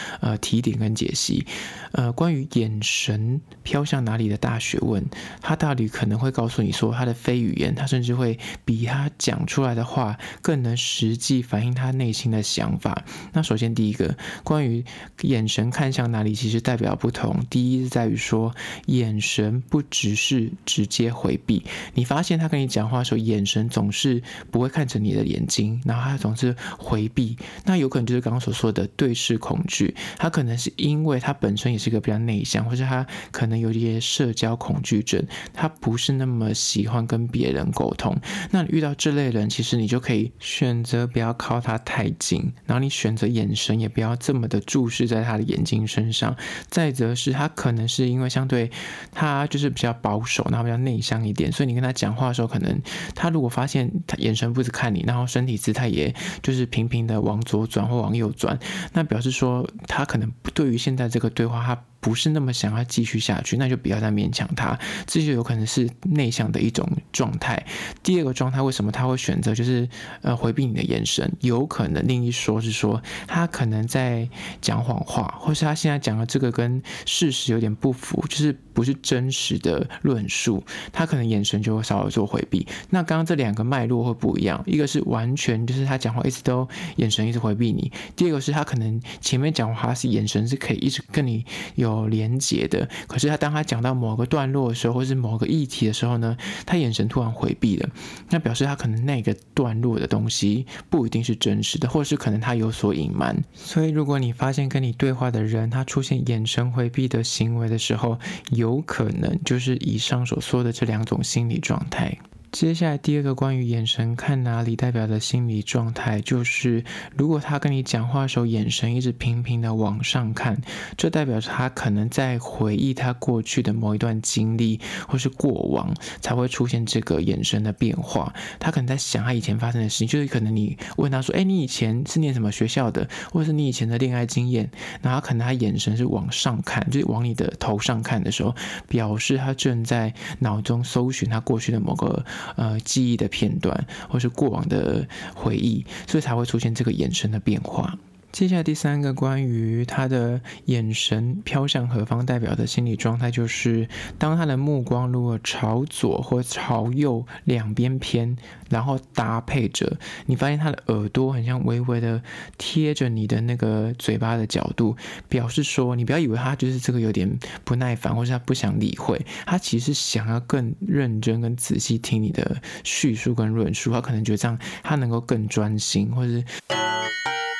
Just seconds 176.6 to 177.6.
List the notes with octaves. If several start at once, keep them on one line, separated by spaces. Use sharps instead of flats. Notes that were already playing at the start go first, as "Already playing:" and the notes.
A2 F#3 F#6 B6 F#7
A#6 C#7
A#4 G5 F6 F#7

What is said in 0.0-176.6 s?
呃提点跟解析。呃，关于眼神飘向哪里的大学问，他到底可能会告诉你说他的非语言，他甚至会比他讲出来的话更能实际反映他内心的想法。那首先第一个，关于眼神。看向哪里，其实代表不同。第一是在于说，眼神不只是直接回避。你发现他跟你讲话的时候，眼神总是不会看着你的眼睛，然后他总是回避。那有可能就是刚刚所说的对视恐惧。他可能是因为他本身也是一个比较内向，或者他可能有一些社交恐惧症，他不是那么喜欢跟别人沟通。那你遇到这类人，其实你就可以选择不要靠他太近，然后你选择眼神也不要这么的注视在他的眼。眼睛身上，再则是他可能是因为相对他就是比较保守，然后比较内向一点，所以你跟他讲话的时候，可能他如果发现他眼神不是看你，然后身体姿态也就是频频的往左转或往右转，那表示说他可能对于现在这个对话他。不是那么想要继续下去，那就不要再勉强他。这就有可能是内向的一种状态。第二个状态，为什么他会选择就是呃回避你的眼神？有可能另一说是说他可能在讲谎话，或是他现在讲的这个跟事实有点不符，就是不是真实的论述，他可能眼神就会稍微做回避。那刚刚这两个脉络会不一样，一个是完全就是他讲话一直都眼神一直回避你，第二个是他可能前面讲话是眼神是可以一直跟你有。连接的，可是他当他讲到某个段落的时候，或是某个议题的时候呢，他眼神突然回避了，那表示他可能那个段落的东西不一定是真实的，或是可能他有所隐瞒。所以，如果你发现跟你对话的人他出现眼神回避的行为的时候，有有可能就是以上所说的这两种心理状态。接下来第二个关于眼神看哪里代表的心理状态，就是如果他跟你讲话的时候，眼神一直频频的往上看，这代表他可能在回忆他过去的某一段经历，或是过往才会出现这个眼神的变化。他可能在想他以前发生的事情，就是可能你问他说：“哎，你以前是念什么学校的？或是你以前的恋爱经验？”然后可能他眼神是往上看，就是往你的头上看的时候，表示他正在脑中搜寻他过去的某个。呃，记忆的片段，或是过往的回忆，所以才会出现这个眼神的变化。接下来第三个关于他的眼神飘向何方代表的心理状态，就是当他的目光如果朝左或朝右两边偏，然后搭配着你发现他的耳朵很像微微的贴着你的那个嘴巴的角度，表示说你不要以为他就是这个有点不耐烦，或是他不想理会，他其实想要更认真、跟仔细听你的叙述跟论述，他可能觉得这样他能够更专心，或是